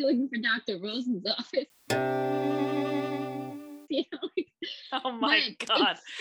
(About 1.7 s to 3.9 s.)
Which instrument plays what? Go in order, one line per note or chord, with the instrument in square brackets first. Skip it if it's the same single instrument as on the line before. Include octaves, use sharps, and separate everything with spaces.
[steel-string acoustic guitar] C3 [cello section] D4